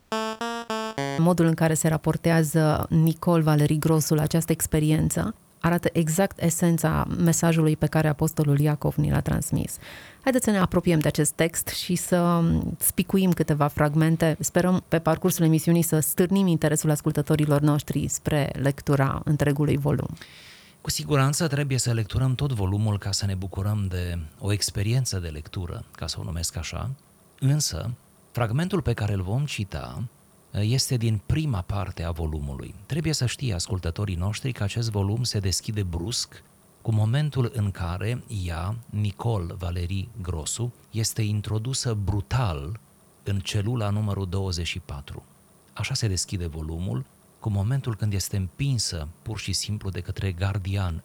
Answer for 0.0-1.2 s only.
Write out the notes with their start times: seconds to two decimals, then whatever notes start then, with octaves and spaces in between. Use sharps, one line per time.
0.12 A3
0.41 A#3
0.70 A3
0.98 C#3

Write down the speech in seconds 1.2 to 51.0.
modul în care se raportează Nicol Valerii Grosul această experiență arată exact esența mesajului pe care Apostolul Iacov ni l-a transmis. Haideți să ne apropiem de acest text și să spicuim câteva fragmente. Sperăm pe parcursul emisiunii să stârnim interesul ascultătorilor noștri spre lectura întregului volum. Cu siguranță trebuie să lecturăm tot volumul ca să ne bucurăm de o experiență de lectură, ca să o numesc așa, însă fragmentul pe care îl vom cita este din prima parte a volumului. Trebuie să știe ascultătorii noștri că acest volum se deschide brusc cu momentul în care ea, Nicol Valerii Grosu, este introdusă brutal în celula numărul 24. Așa se deschide volumul, cu momentul când este împinsă pur și simplu de către gardian